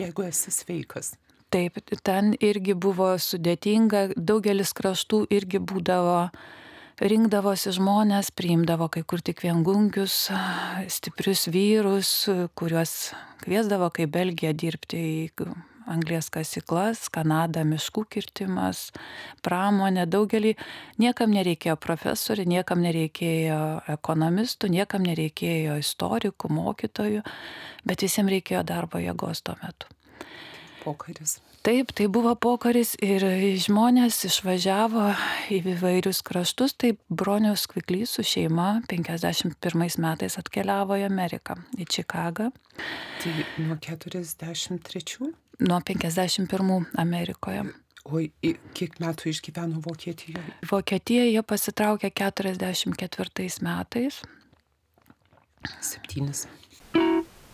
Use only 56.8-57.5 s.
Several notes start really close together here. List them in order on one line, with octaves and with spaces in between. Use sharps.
E4 F#4 A#5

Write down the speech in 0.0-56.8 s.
jeigu esi sveikas. Taip, ten irgi buvo sudėtinga, daugelis kraštų irgi būdavo, rinkdavosi žmonės, priimdavo kai kur tik viengungius, stiprius vyrus, kuriuos kviesdavo kaip Belgija dirbti į anglės kasyklas, Kanada miškų kirtimas, pramonė, daugelį, niekam nereikėjo profesorių, niekam nereikėjo ekonomistų, niekam nereikėjo istorikų, mokytojų, bet visiems reikėjo darbo jėgos tuo metu. pokaris. Taip, tai buvo pokaris ir žmonės išvažiavo į įvairius kraštus, tai bronius Kviklys su šeima 51 metais atkeliavo į Ameriką, į Čikagą. Tai nuo 43? Nuo 51 Amerikoje. O kiek metų išgyveno Vokietijoje? Vokietijoje jie pasitraukė 44 metais. Septynis.